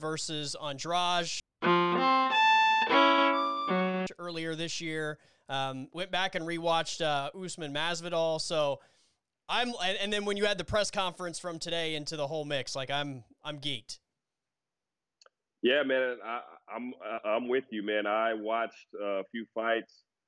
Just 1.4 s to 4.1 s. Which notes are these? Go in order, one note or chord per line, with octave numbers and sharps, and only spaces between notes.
F3
C4
A5
C#4 E4
D6
F#3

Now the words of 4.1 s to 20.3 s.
earlier this year. Um, went back and rewatched uh, Usman Masvidal. So I'm, and, and then when you had the press conference from today into the whole mix, like I'm, I'm geeked. Yeah, man, I, I'm, I'm with you, man. I watched a few fights